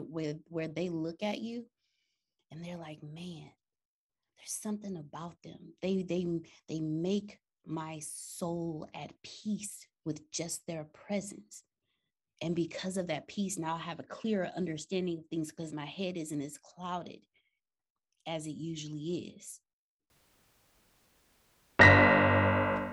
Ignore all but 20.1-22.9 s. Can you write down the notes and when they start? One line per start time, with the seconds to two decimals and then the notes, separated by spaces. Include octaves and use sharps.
21.79 G1 A#6 B6